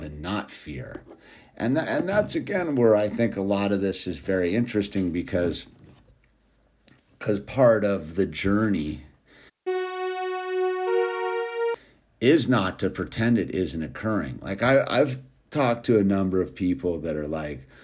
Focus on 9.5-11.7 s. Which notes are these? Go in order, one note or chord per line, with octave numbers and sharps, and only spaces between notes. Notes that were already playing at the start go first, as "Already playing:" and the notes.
F#4
F#4
F#4
A#4
A#4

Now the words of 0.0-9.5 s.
and not fear. And that, and that's again where I think a lot of this is very interesting because because part of the journey